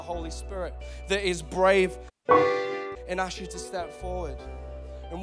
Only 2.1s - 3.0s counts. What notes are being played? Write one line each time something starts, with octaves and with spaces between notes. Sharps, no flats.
D4 F4 G4 B4 C#6